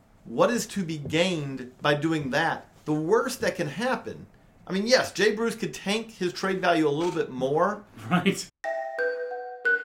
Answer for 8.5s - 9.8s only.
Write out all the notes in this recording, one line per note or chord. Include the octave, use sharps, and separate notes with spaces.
E5 G5 A#6
B4 G6
F#5
A#4 F#6